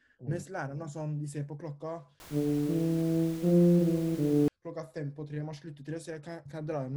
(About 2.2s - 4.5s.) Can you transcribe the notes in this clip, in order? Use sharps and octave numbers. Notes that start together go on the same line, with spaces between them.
D3
E3
F3
E3
D3